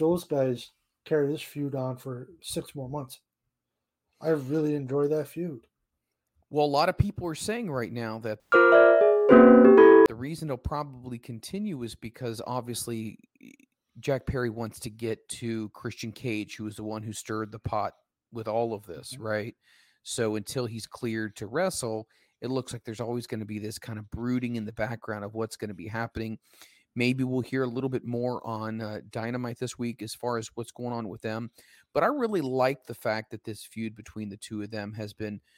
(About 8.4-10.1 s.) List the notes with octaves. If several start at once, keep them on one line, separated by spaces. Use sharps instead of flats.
F4 A#4 C5 D6 F6
D5 E5
G#4
A#3 C4 C#4 F#4 B4 C5
G4
E4 A4 B5 G#6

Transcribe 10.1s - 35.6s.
the reason it'll probably continue is because obviously Jack Perry wants to get to Christian Cage, who was the one who stirred the pot with all of this, mm-hmm. right? So until he's cleared to wrestle, it looks like there's always going to be this kind of brooding in the background of what's going to be happening. Maybe we'll hear a little bit more on uh, Dynamite this week as far as what's going on with them. But I really like the fact that this feud between the two of them has been